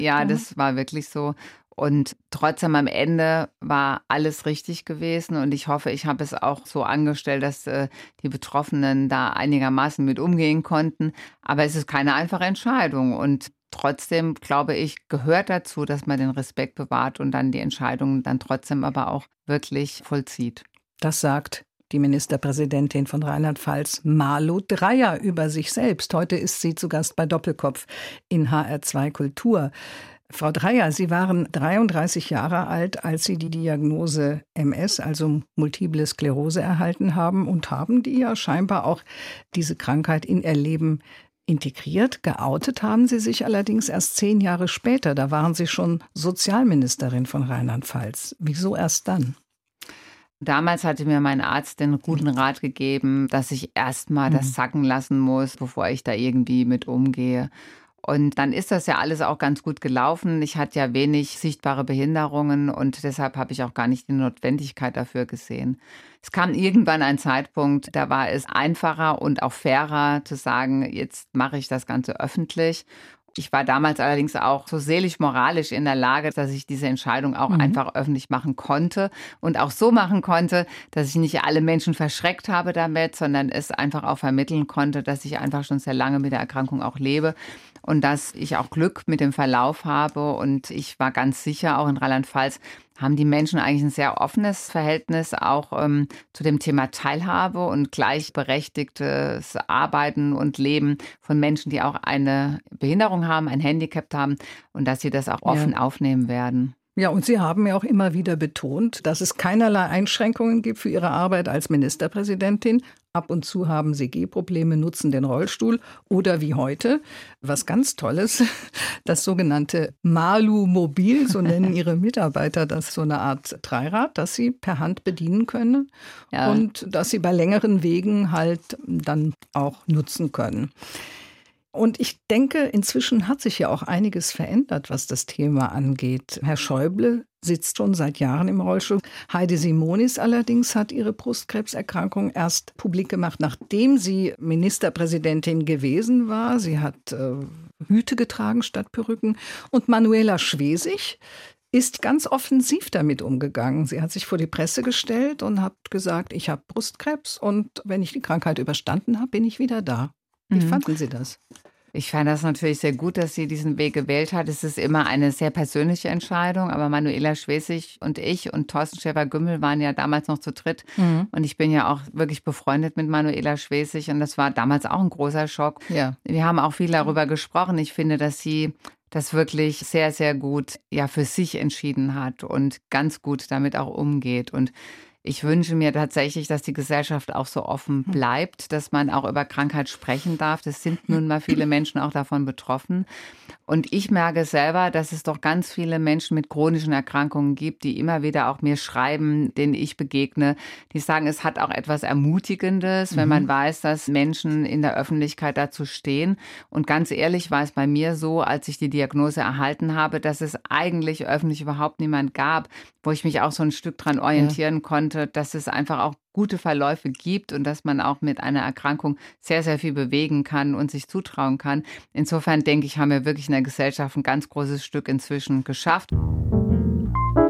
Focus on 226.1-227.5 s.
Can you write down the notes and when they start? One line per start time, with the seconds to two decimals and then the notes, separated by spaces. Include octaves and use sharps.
226.12 D#1 G#1 D#2
226.52 B2 G3 A3
226.69 E2 F3 A#3
227.03 A#1
227.15 C6
227.36 D4 E4 G#4